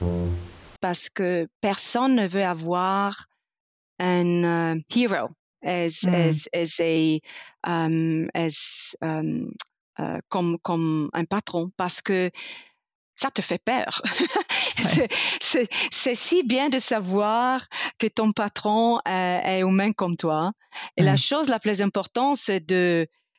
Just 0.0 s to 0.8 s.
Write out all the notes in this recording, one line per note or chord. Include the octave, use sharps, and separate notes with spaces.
F2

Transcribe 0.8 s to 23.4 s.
parce que personne ne veut avoir un euh, hero hmm. um, uh, comme, comme un patron parce que ça te fait peur. c'est si bien de savoir que ton patron euh, est humain comme toi. Et la chose la plus importante, c'est de